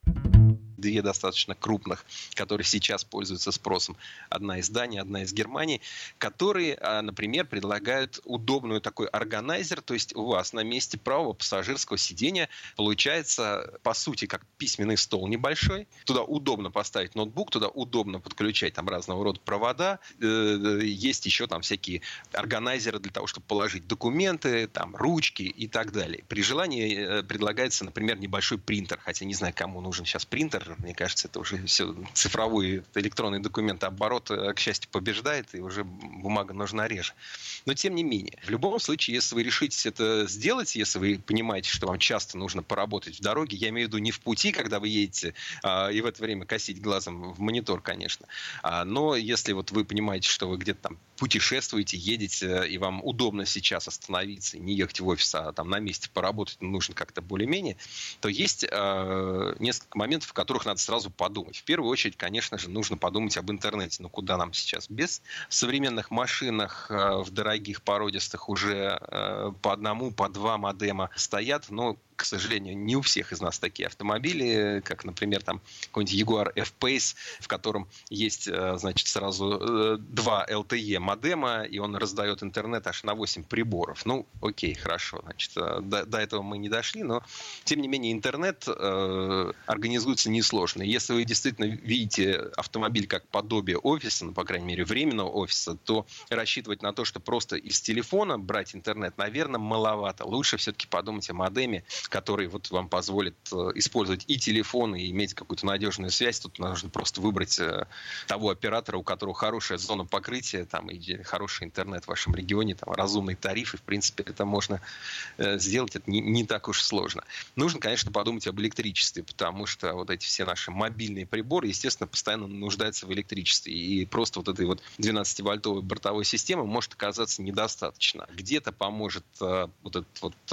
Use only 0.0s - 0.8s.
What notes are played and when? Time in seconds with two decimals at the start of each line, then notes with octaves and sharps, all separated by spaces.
0.07 E3
0.16 C#3
0.25 F#2
0.34 A2